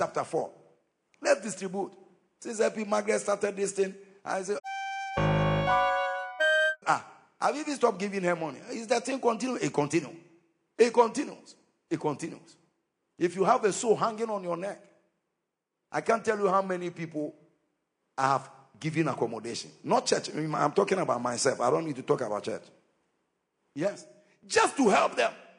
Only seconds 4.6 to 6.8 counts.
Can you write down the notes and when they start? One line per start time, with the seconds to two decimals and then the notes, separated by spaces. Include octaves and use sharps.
4.64 G5
5.17 G#1 C#5
5.67 F#5 B5 D6 F#6
6.40 D#5 G6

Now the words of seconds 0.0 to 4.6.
chapter 4. Let's distribute. Since Happy Margaret started this thing, I say,